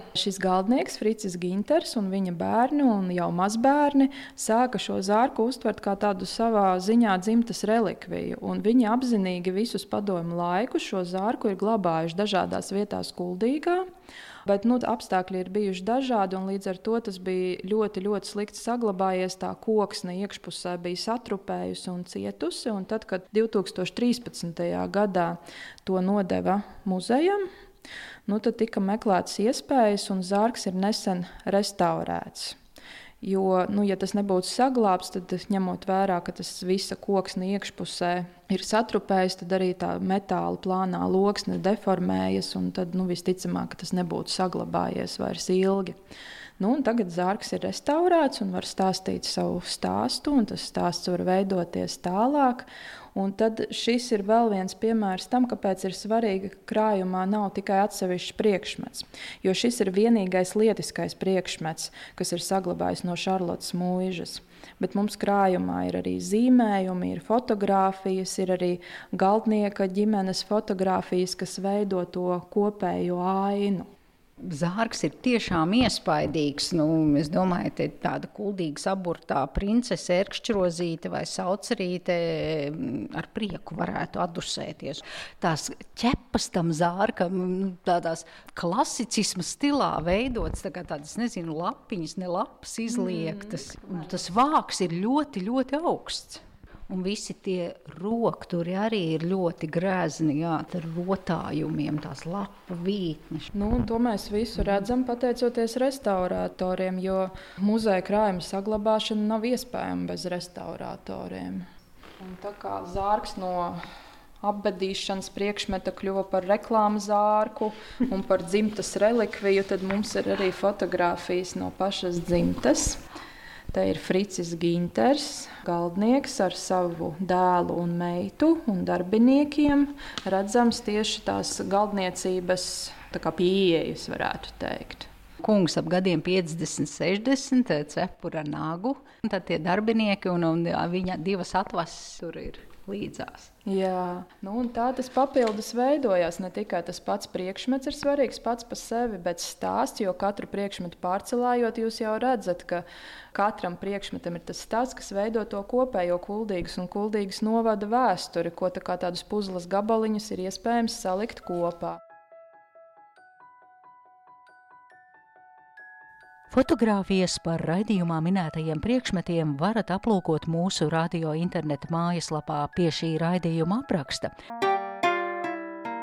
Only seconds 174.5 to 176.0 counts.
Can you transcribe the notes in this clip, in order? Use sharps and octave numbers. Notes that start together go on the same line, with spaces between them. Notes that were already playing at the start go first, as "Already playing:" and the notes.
Already playing: A#3
G3 G4 G5
G3 F4 F5
E4
A#3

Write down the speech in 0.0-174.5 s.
šis galdnieks, Fricis Ginters un viņa bērni un jau mazbērni sāka šo zārku uztvert kā tādu savā ziņā dzimtas relikviju. Viņi apzinīgi visus padomu laikus šo zārku ir glabājuši dažādās vietās, Kuldīgā. Bet nu, apstākļi ir bijuši dažādi, un līdz ar to tas bija ļoti, ļoti slikti saglabājies. Tā koksne iekšpusē bija satrupējusi un cietusi. Un tad, kad 2013. gadā to nodeva muzejam, nu, tad tika meklētas iespējas, un zārks ir nesen restaurēts. Jo, nu, ja tas nebūtu saglabāts, tad ņemot vērā, ka tas visa koksne iekšpusē ir satrupējis, tad arī tā metāla plānā loksne deformējas, un tad nu, visticamāk tas nebūtu saglabājies vairs ilgi. Nu, tagad zārks ir restaurēts un var stāstīt savu stāstu, un tas stāsts var veidoties tālāk. Un tad šis ir vēl viens piemērs tam, kāpēc ir svarīgi, ka krājumā nav tikai atsevišķs priekšmets. Jo šis ir vienīgais lietiskais priekšmets, kas ir saglabājis no Šarlotas mūžas. Bet mums krājumā ir arī zīmējumi, ir fotografijas, ir arī galdnieka ģimenes fotografijas, kas veido to kopējo ainu. Zārks ir tiešām iespaidīgs. Nu, es domāju, ka tāda kuldīga saburtā princese, ērkšķrozīte vai saucerīte mm, ar prieku varētu atdusēties. Tās ķepas tam zārkam, nu, tādās klasicisma stilā veidotas, tā kā tādas, nezinu, lapiņas, ne lapas izliektas. Mm. Tas vāks ir ļoti, ļoti augsts. Un visi tie rokturi arī ir ļoti grezni, jā, ar rotājumiem, tās lapu vītnes. Nu, to mēs visu redzam pateicoties restauratoriem, jo muzeja krājuma saglabāšana nav iespējama bez restauratoriem. Un tā kā zārks no apbedīšanas priekšmeta kļuva par reklāmas zārku un par dzimtas relikviju, tad mums ir arī fotografijas no pašas dzimtas. Te ir Fricis Ginters, galdnieks ar savu dēlu un meitu un darbiniekiem. Redzams tieši tās galdniecības tā pieejas, varētu teikt kungs ap gadiem 50, 60, cepura nagu. Tad tie darbinieki un, un viņa divas atvases tur ir līdzās. Jā, nu, tā tas papildus veidojās. Ne tikai tas pats priekšmets ir svarīgs pats par sevi, bet stāsts, jo katru priekšmetu pārcelājot, jūs jau redzat, ka katram priekšmetam ir tas stāsts, kas veido to kopējo kuldīgas un kuldīgas novada vēsturi, ko tā kā tādus puzles gabaliņus ir iespējams salikt kopā. Fotogrāfijas par raidījumā minētajiem priekšmetiem varat aplūkot mūsu radio interneta mājaslapā pie šī raidījuma apraksta,